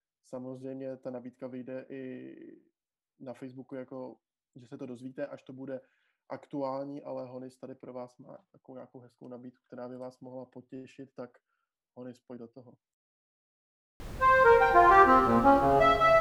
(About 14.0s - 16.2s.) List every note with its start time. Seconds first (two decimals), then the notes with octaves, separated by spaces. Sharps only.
14.21 C5
14.45 A#4
14.61 G5
14.74 F4
14.90 G4
15.07 C4
15.25 A#2
15.44 C#4
15.60 C#3
15.80 E5
16.00 E5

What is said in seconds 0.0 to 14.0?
Samozřejmě ta nabídka vyjde i na Facebooku, jako, že se to dozvíte, až to bude aktuální, ale Honis tady pro vás má takovou nějakou hezkou nabídku, která by vás mohla potěšit, tak Honis, pojď do toho.